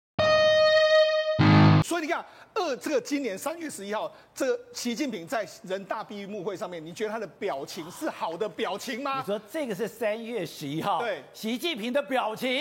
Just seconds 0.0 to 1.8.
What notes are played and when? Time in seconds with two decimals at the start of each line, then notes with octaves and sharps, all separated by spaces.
0.20 D#5
1.40 G#2 D#3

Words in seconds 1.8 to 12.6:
所以你看，二这个今年三月十一号，这个习近平在人大闭幕会上面，你觉得他的表情是好的表情吗？你说这个是三月十一号，对，习近平的表情。